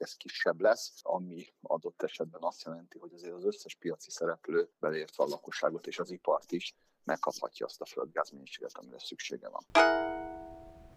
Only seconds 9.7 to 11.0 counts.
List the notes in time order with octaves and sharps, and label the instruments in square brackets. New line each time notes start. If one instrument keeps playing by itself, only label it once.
[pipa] E4 G#4 A#4 F#5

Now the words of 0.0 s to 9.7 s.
ez kisebb lesz, ami adott esetben azt jelenti, hogy azért az összes piaci szereplő, beleértve a lakosságot és az ipart is, megkaphatja azt a földgáz mennyiséget, amire szüksége van.